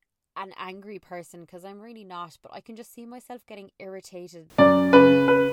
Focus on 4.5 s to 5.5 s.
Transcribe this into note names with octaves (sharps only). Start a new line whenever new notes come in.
F#2 D5
C#3 B4
B4